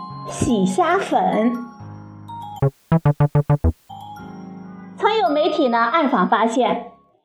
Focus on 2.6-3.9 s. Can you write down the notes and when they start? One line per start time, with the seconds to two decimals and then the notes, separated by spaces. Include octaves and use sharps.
2.62 C#3
2.92 E3
3.05 D3
3.20 D3
3.35 D3
3.50 D3
3.64 E2